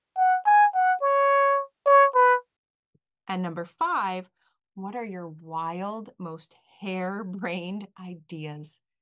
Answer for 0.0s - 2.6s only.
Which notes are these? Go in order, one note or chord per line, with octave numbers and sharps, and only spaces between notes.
F#5
G#5
F#5
C#5
C#5
B4